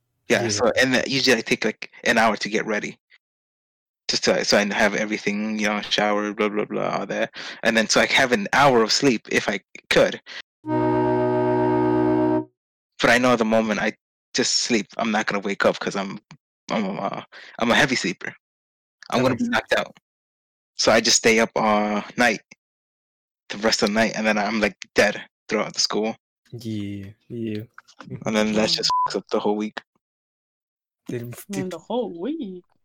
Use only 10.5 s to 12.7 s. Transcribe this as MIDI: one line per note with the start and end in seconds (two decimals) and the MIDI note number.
10.66 12.37 47
10.66 12.37 63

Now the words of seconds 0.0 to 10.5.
Yeah. Yeah. So and usually I take like an hour to get ready. Just to, so I have everything, you know, shower, blah blah blah, all that, and then so I have an hour of sleep if I could.